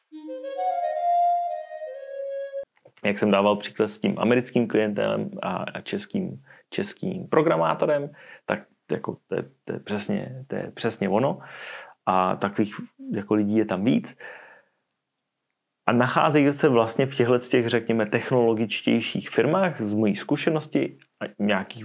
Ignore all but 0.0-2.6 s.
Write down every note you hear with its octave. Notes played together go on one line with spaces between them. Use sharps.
D#4
C5
C#5
F#5
F5
D#5
F5
F5
D#5
C5
C#5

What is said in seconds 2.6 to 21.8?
Jak jsem dával příklad s tím americkým klientem a českým, českým programátorem, tak jako to, je, to, je přesně, to je přesně ono a takových jako lidí je tam víc. A nacházejí se vlastně v těchto těch, řekněme, technologičtějších firmách z mojí zkušenosti a nějakých